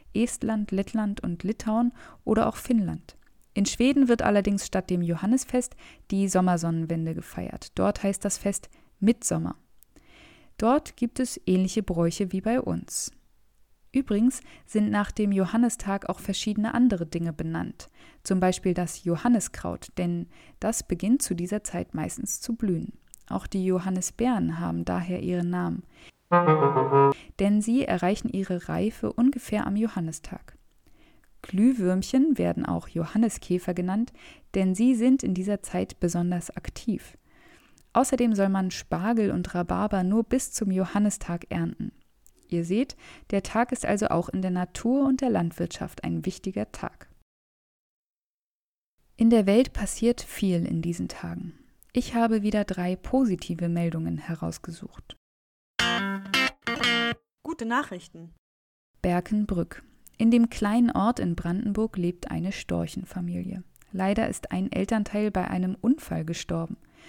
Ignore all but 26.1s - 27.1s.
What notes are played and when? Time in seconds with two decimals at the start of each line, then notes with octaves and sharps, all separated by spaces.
26.32 F3
26.46 D#3
26.61 C#3
26.75 C3
26.89 C#3